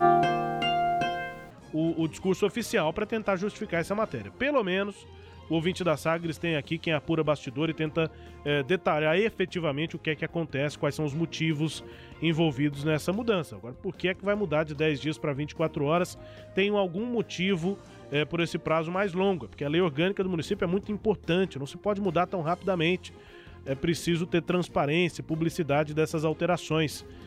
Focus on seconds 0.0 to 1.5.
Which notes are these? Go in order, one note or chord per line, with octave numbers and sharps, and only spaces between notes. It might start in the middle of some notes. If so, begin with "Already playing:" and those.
Already playing: D#3 G3 A#3 F4 G4
C5
F5
C5